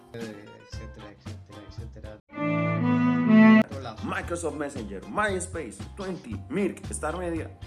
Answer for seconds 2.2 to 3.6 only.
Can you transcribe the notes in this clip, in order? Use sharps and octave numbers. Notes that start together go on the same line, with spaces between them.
A2 E3 D4
B3
B2 A3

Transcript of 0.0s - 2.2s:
etcétera, etcétera, etcétera.